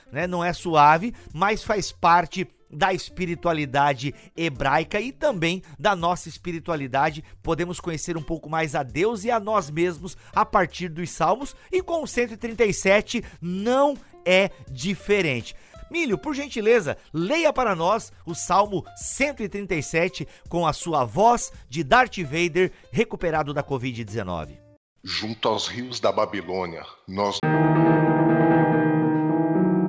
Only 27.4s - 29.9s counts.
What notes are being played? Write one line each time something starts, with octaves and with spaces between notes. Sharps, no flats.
D#3
E3
D#3
E3
D#3
E3
D#3
E3
D#3
E3
D#3
E3
D#3
D#3
E3
F#3